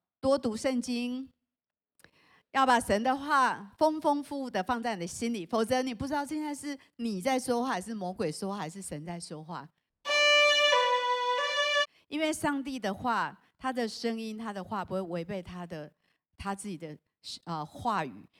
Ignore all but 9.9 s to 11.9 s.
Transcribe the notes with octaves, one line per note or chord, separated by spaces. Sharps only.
D5
B4
D5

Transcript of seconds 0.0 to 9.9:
多读圣经，要把神的话丰丰富富的放在你的心里，否则你不知道现在是你在说话，还是魔鬼说话，还是神在说话。